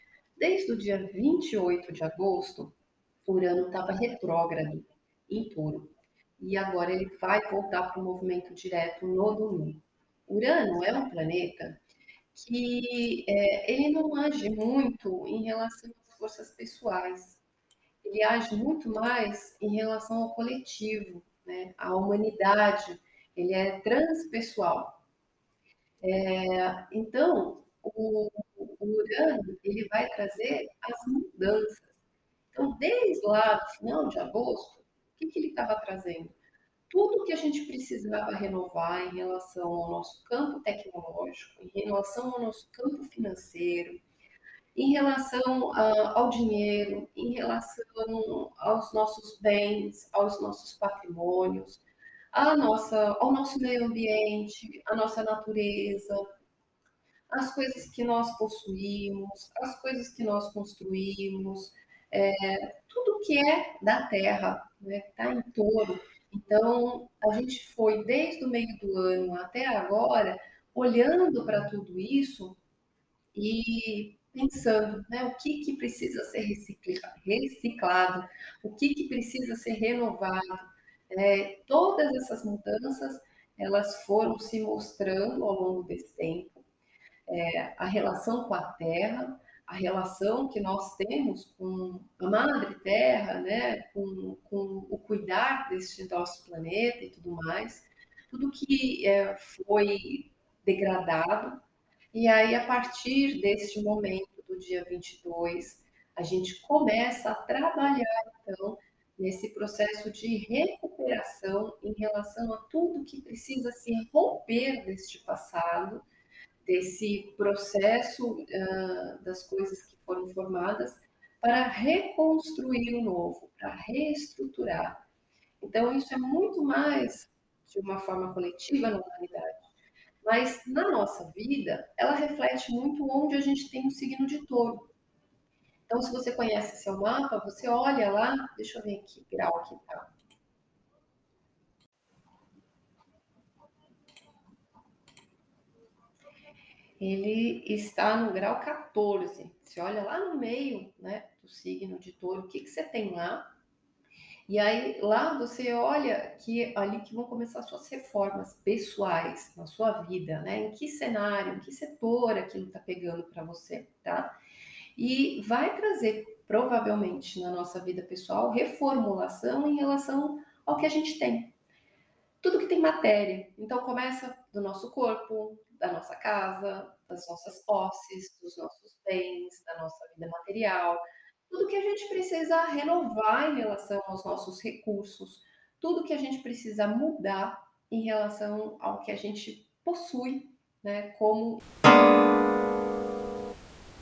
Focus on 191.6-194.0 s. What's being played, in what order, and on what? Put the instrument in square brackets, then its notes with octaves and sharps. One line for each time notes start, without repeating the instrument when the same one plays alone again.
[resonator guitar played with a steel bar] G#3 A#3 B3 D4